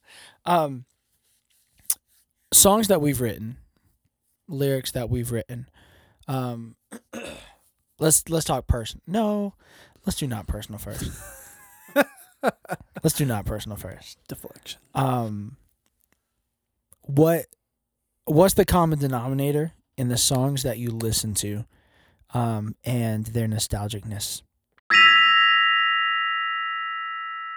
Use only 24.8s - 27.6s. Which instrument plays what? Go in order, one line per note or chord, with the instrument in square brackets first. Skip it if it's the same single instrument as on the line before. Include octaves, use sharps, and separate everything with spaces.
[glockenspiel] E6 G#6 A#6 B6 D#7 F7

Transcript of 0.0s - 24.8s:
um, songs that we've written, lyrics that we've written. Um, let's let's talk person. No, let's do not personal first. let's do not personal first. Deflection. Um, what what's the common denominator in the songs that you listen to, um, and their nostalgicness?